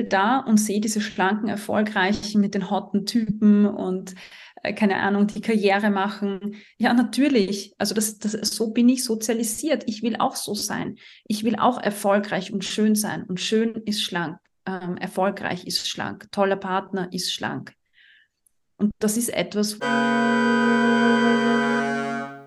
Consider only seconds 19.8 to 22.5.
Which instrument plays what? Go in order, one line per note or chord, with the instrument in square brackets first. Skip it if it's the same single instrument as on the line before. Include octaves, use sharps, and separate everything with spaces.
[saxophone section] C#3 [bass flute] A#3 [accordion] B4 G6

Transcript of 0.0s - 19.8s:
da und sehe diese schlanken, erfolgreichen mit den hotten Typen und äh, keine Ahnung, die Karriere machen. Ja, natürlich. Also das, das, so bin ich sozialisiert. Ich will auch so sein. Ich will auch erfolgreich und schön sein. Und schön ist schlank. Ähm, erfolgreich ist schlank. Toller Partner ist schlank. Und das ist etwas,